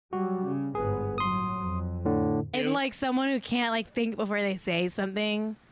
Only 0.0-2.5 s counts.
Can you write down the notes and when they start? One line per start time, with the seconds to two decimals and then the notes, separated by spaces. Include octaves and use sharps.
0.13 F#3 G3 F#4
0.45 C#3
0.75 G1 G#2 B3 G#4
1.18 A2 F#3 C6 D#6
1.62 F2
2.05 A2 D3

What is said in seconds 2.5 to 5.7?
and like someone who can't like think before they say something